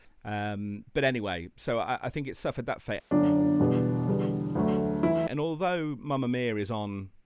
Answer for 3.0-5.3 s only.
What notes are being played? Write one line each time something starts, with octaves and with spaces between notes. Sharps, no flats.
G1 F#2 D3 D4
E2 B2 G3 B3
E2 D3 G3 B3
D2 D3 F#3 A3
E3 E4